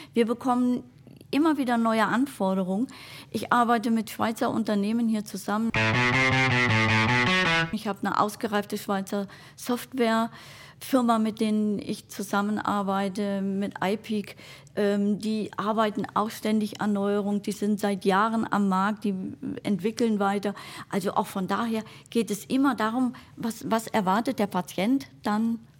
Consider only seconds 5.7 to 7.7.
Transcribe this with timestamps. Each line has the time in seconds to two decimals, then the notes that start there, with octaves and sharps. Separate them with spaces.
5.76 A2
5.95 B2
6.14 C3
6.32 C3
6.51 B2
6.70 A2
6.90 A2
7.09 B2
7.27 F#3
7.46 E3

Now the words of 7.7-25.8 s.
Ich habe eine ausgereifte Schweizer Software Firma, mit denen ich zusammenarbeite, mit iPeak, ähm, die arbeiten auch ständig an Neuerung, die sind seit Jahren am Markt, die entwickeln weiter. Also auch von daher geht es immer darum, was, was erwartet der Patient dann